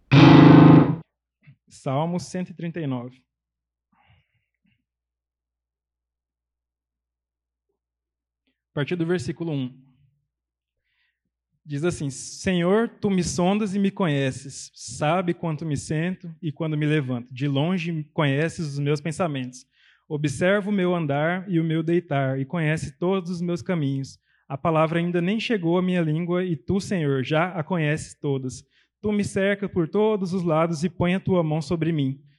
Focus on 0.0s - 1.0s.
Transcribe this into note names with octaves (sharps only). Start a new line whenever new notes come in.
C#3 E3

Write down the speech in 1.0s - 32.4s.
Salmo 139. A partir do versículo 1. Diz assim: Senhor, tu me sondas e me conheces, sabe quanto me sento e quando me levanto. De longe conheces os meus pensamentos. Observa o meu andar e o meu deitar, e conhece todos os meus caminhos. A palavra ainda nem chegou à minha língua, e tu, Senhor, já a conheces todas. Tu me cercas por todos os lados e põe a tua mão sobre mim.